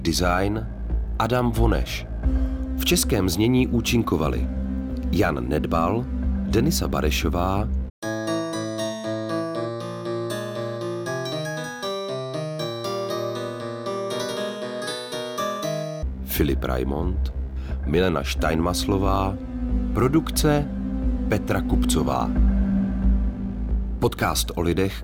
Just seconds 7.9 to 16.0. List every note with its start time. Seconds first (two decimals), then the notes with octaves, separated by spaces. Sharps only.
8.03 A2 G#5
8.27 E3 A#5
8.53 A2 B5
8.78 A3 A#5
9.04 A2
9.29 E3
9.55 A#2
9.81 F3
10.06 A#2
10.30 G#3 A5
10.56 A#2
10.81 F3
11.06 C3 G#5
11.25 G5
11.32 D#3
11.45 G#5
11.57 B3
11.64 G#5
11.83 G3 G5
12.09 C3
12.34 D#3
12.59 A#2 G5
12.84 G3 F5
13.09 A#2 D#5
13.35 B3
13.60 A#2
13.86 G3
14.10 B2 A#4
14.20 B4
14.29 A#4
14.37 G#3
14.62 B2
14.82 G#4
14.87 B3 A4
15.12 B2 A#4
15.38 G#3 D5
15.63 D#3 E5